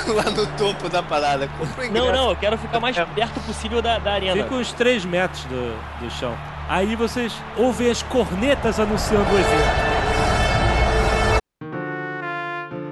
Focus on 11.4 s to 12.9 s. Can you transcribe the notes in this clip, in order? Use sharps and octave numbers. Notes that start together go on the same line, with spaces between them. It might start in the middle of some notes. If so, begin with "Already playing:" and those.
D#3
D3 F3 F#4
F4
D3 F3